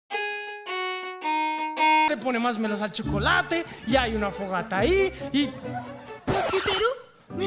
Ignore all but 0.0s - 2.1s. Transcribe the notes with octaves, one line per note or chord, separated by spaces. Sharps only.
G#4
F#4
D#4
D#4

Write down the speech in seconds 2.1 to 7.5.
le pone más melos al chocolate. Y hay una fogata ahí. Y. Mosquitero, ¿me